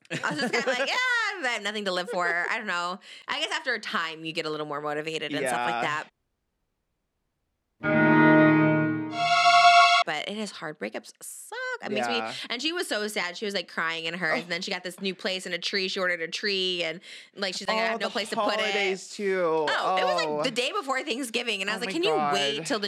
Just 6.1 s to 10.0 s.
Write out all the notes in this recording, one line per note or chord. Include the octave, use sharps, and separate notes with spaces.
A#2 D#3 G#3 A3 D#4
F5 C#6 E6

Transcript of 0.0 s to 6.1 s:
I was just kind of like, yeah, I have nothing to live for. I don't know. I guess after a time, you get a little more motivated and stuff like that.